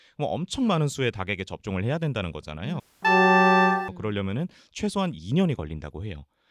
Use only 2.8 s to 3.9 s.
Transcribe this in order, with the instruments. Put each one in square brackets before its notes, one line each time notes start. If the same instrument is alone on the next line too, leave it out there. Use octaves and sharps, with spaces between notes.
[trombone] F#3 [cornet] G4 [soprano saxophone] A5